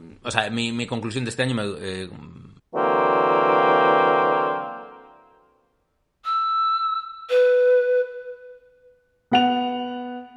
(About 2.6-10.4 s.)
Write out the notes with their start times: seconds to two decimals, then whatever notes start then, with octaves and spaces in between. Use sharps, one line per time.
2.74 D3 E3 F#3 A#3 C4
6.25 E6
7.30 B4
9.31 B3 F#5 F7